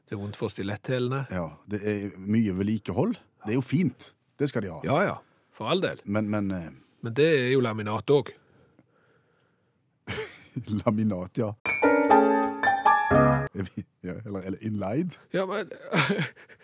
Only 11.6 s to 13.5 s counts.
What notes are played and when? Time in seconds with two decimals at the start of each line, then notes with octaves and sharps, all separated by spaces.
11.66 C#7 D7
11.82 C#4 D4 A#4 B4 A5
12.09 A3 C#4 G#4 G5 A5
12.63 G5 A6
12.85 G#5 A5 D6 G#6
13.11 C#2 B3 D#5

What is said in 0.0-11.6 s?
Det er vondt for stiletthælene. Ja, det er mye vedlikehold. Det er jo fint. Det skal de ha. Ja, ja, for all del. Men, men eh, Men det er jo laminat òg. laminat, ja.